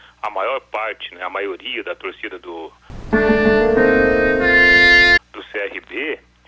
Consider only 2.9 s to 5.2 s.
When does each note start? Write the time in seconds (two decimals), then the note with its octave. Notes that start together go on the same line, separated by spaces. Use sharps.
3.13 A3 D4
3.29 A3
3.45 A3
3.61 A#3
3.77 C4 D#4
4.41 F4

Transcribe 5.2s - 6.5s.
do CRB